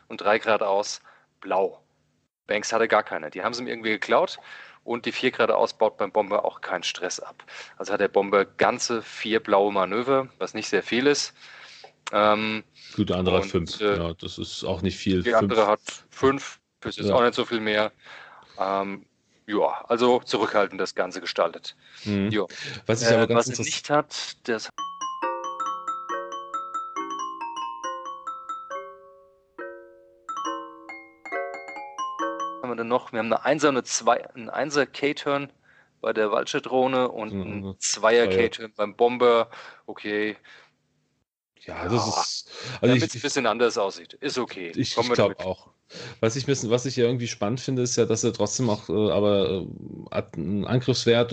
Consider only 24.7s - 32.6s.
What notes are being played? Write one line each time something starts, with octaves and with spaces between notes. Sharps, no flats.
C#6
C6
F4 G#4 C5 A#5
C#6
E6
C#6
E6
F4 A#4 C#5 C#6
C#6
E6
E6
C#4 E4 G4 C#6
C#6
C6
A#5
C6
A#5
F4 C5 C6
C#6
E6
E6
G4 C#5 C#6
F4 A#4 C#5
E6
C#6
E4 A#4 C#5 C6
G5
G5
G4 A#4 C#5 F5
G5
G5
G#5
C6
E4 A#4 C#5 C#6
C#6